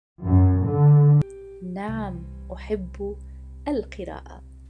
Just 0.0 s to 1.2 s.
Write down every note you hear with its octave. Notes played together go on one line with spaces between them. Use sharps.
F#2
D3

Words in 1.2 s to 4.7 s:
نعم أحب القراءة.